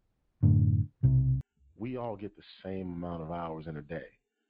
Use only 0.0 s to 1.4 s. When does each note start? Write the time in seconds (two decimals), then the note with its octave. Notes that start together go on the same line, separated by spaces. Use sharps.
0.43 F#2 A2 D3
1.03 B1 C3